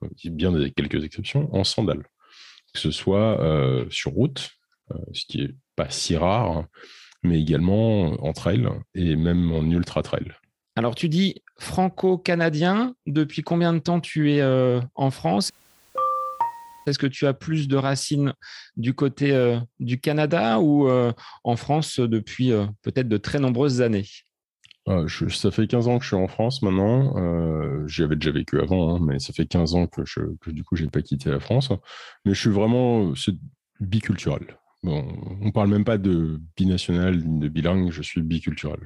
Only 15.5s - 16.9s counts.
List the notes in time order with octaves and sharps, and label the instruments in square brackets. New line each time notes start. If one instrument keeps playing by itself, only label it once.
[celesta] C5 D6
A#5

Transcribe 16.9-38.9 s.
Est-ce que tu as plus de racines du côté euh, du Canada ou euh, en France depuis peut-être de très nombreuses années? Ça fait 15 ans que je suis en France maintenant. J'y avais déjà vécu avant, hein, mais ça fait 15 ans que, je, que du coup j'ai pas quitté la France. Mais je suis vraiment biculturel. Bon, on parle même pas de binational, de bilingue, je suis biculturel.